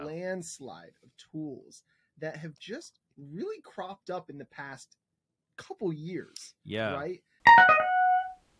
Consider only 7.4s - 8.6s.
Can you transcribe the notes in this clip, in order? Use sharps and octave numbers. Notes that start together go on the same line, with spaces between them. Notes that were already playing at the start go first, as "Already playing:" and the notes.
A#5
F#5
D#5
F#5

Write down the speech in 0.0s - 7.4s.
landslide of tools that have just really cropped up in the past couple years yeah right?